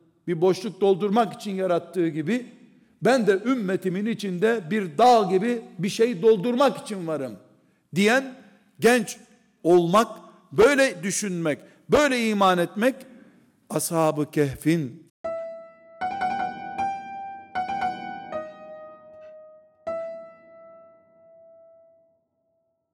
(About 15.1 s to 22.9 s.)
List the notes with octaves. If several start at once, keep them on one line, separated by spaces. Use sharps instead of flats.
E5
F#5
G5
F#5
G5
F#5
G5
F#5
G5
F#5
D#5
E5